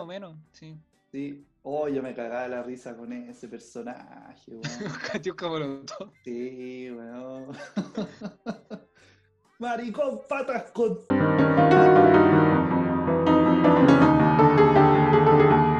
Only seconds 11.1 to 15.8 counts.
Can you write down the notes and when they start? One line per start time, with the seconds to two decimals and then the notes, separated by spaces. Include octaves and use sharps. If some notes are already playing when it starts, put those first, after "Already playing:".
Already playing: G2 C4
11.20 D#3
11.38 D#3 C#4
11.57 D#3 F4
11.71 F#4
11.76 D#3 F4
11.86 F#4
11.95 G2 F4
12.04 E4
12.14 G2 D#4
12.32 D#3
12.52 F2
12.71 F2
12.89 F2
13.07 E3
13.27 F2 D#4
13.46 F2
13.64 E3 D4
13.76 C4
13.82 C#3
13.88 C#4
14.01 D#2 D#4
14.20 D#2
14.39 D3 A4
14.57 D#2 G#4
14.76 D3 G4
14.95 D#2
15.13 D#2 G#4
15.26 A4
15.32 D3
15.40 G#4
15.50 D#2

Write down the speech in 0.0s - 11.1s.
o menos, sí. Sí. Oh, yo me cagaba la risa con ese personaje, weón. Katiuska Molotov. Sí, weón. Maricón, patas con